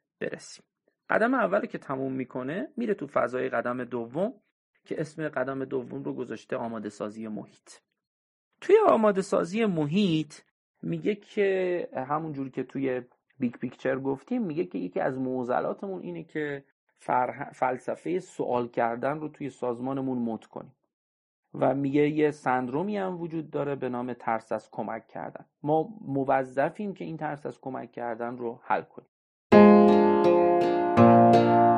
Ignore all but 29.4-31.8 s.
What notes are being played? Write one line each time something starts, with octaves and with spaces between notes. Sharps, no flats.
F3 G#3
A#3 D4
F3
A#3 D4
A#2 F3
A#3 D4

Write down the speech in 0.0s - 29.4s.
برسیم. قدم اول که تموم می‌کنه میره تو فضای قدم دوم که اسم قدم دوم رو گذاشته آماده سازی محیط. توی آماده سازی محیط میگه که همون جوری که توی big picture گفتیم میگه که یکی از معضلاتمون اینه که فلسفه سوال کردن رو توی سازمانمون مد کنیم. و میگه یه سندرومی هم وجود داره به نام ترس از کمک کردن. ما موظفیم که این ترس از کمک کردن رو حل کنیم